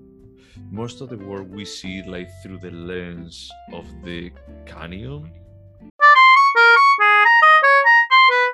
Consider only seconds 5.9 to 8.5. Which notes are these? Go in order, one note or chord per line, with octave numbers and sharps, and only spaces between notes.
D5
C6
C#6
A#4
C#6
G#4
A#5
D#5
C#5
A#5
C6
B4